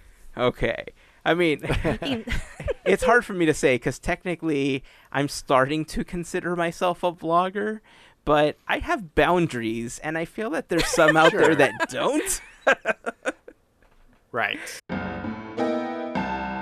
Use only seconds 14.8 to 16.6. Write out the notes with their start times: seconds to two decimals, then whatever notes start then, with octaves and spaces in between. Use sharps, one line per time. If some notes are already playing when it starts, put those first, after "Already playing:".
14.89 F#1 C2
15.24 A2
15.57 A#3 B3 E4 D#5 G5
16.15 C2 A5